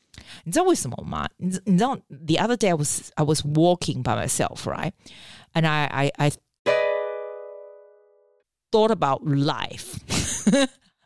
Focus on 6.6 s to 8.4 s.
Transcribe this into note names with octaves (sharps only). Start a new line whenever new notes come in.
G#4 B4 D5 D#5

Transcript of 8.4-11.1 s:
thought about life.